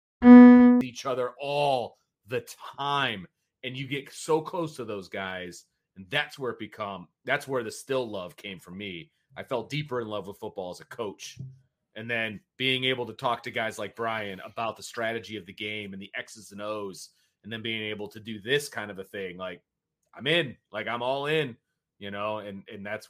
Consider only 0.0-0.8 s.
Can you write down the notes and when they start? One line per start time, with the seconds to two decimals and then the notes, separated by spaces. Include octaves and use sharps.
0.24 B3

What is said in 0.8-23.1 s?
each other all the time and you get so close to those guys and that's where it become that's where the still love came from me i felt deeper in love with football as a coach and then being able to talk to guys like brian about the strategy of the game and the x's and o's and then being able to do this kind of a thing like i'm in like i'm all in you know and and that's